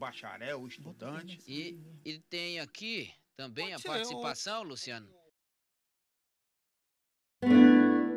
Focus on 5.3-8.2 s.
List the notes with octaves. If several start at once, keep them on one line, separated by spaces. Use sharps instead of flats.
A3 B3 D4 E4